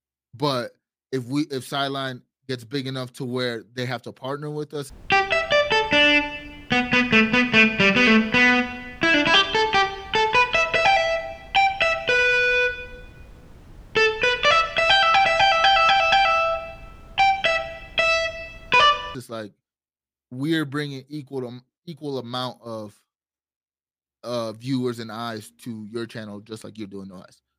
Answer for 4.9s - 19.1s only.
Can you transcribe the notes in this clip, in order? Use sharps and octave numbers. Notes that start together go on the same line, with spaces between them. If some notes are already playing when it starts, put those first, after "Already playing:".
G4
E5
D5
A4
D4
B3
B3
A3
B3
A3
G3
B3
A3
B3
E4
D4
E4
G4
A4
G4
A4
B4
E5
E5
G5
E5
G5
E5
B4
A4
B4
D5
E5
E5
G5
E5
G5
E5
G5
E5
G5
E5
G5
E5
G5
E5
G5
E5
E5
B4
D5